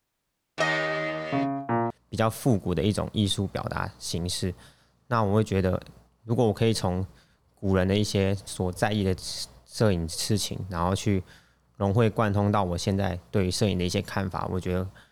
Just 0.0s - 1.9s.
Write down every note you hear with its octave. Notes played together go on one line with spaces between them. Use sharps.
D#2 D#5
C#3
A#2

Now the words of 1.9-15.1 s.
比较复古的一种艺术表达形式。那我会觉得，如果我可以从古人的一些所在意的摄影事情，然后去融会贯通到我现在对于摄影的一些看法，我觉得